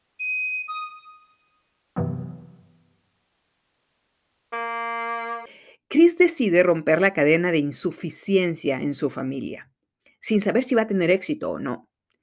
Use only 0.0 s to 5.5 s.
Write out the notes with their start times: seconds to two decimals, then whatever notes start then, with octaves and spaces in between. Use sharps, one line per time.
0.20 D#7
0.68 D#6
1.96 G2 C3 E3 F#3 B3
4.53 A#3